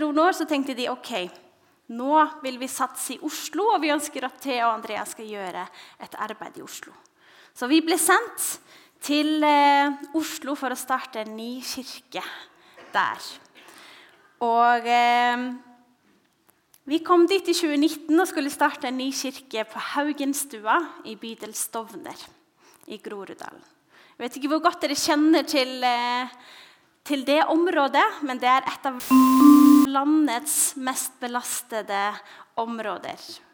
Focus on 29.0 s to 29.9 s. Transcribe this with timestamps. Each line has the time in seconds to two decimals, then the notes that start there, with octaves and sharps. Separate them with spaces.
29.11 C4
29.40 D4